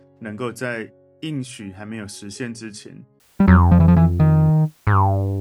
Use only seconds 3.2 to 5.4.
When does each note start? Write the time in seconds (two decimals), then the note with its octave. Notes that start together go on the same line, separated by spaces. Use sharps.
3.40 G3
3.48 F2 F#3
3.71 F3
3.80 E3
3.88 F3
3.97 E3
4.20 D#3
4.87 G#2
4.93 G2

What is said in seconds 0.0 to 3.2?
能够在应许还没有实现之前，